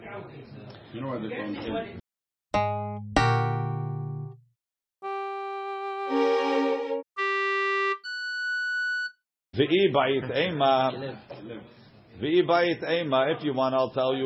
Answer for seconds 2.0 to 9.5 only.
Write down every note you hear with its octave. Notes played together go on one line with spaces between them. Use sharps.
G#2 G#3
A#2 D3 F#4 G4 A#4
G4
C#4 A#4
G4
F#6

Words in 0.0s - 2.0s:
You know what they call them?